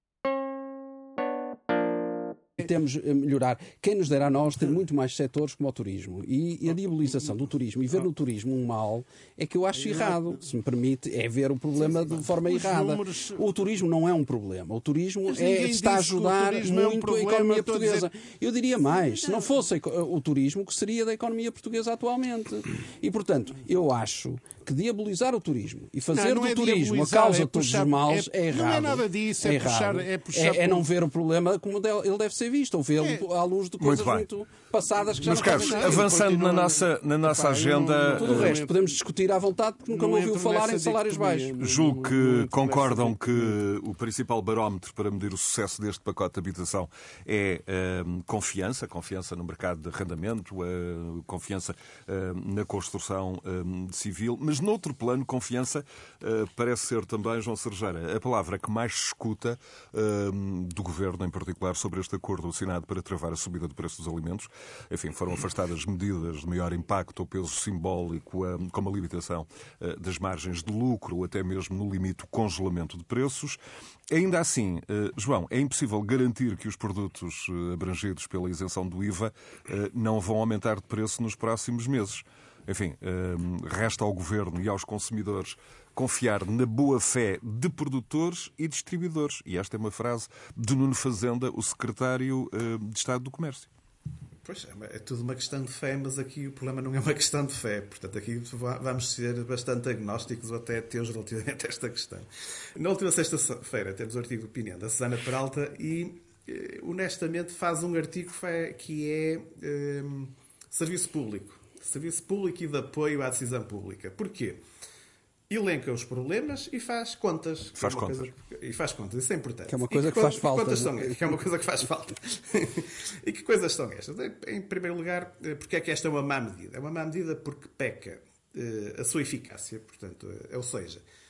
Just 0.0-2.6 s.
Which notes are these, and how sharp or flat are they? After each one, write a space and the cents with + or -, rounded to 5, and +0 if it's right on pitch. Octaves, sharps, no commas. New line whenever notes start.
C#4 -45 C#5 -45
B3 +0 D4 +5 C#5 -10
F3 +0 A#3 +0 D4 +0